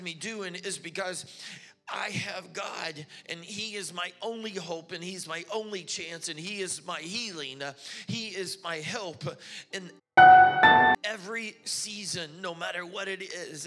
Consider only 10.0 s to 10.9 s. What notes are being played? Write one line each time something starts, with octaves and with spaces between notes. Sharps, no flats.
F#5 F#6
A5 A6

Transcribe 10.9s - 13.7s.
every season, no matter what it is.